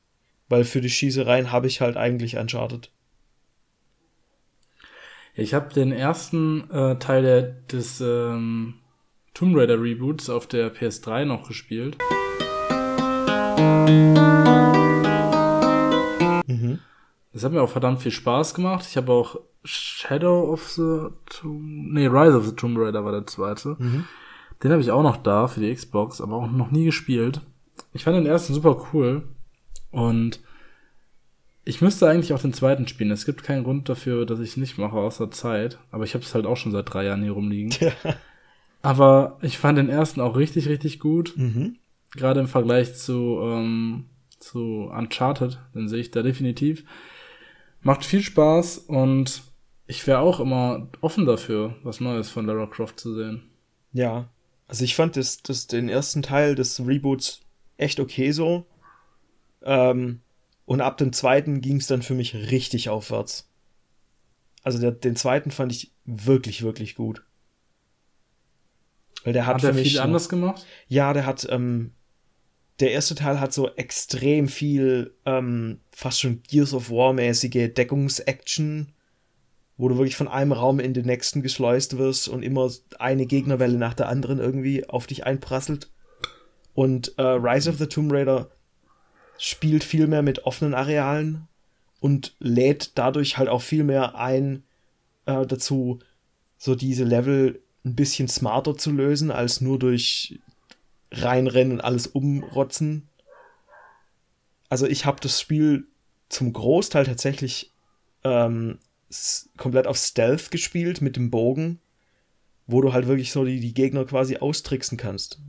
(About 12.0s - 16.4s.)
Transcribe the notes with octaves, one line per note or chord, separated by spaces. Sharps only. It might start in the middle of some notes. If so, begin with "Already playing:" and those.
Already playing: B4
G4
D#5
C4
C4
G#3
D#3
D#3
D4
B3
G4
G#3
D#4
C4
B4
F3